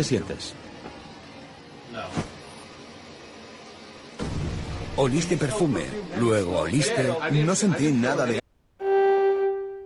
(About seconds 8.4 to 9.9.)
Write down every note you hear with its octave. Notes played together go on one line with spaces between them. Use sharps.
G4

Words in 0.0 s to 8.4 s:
sientes? Oliste perfume, luego oliste... No sentí nada de